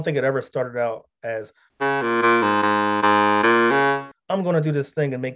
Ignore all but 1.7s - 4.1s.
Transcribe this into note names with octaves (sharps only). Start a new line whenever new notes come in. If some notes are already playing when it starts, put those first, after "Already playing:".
C#3
A#2
A#2
G#2
G#2
G#2
A#2
C#3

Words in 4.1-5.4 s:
I'm going to do this thing and make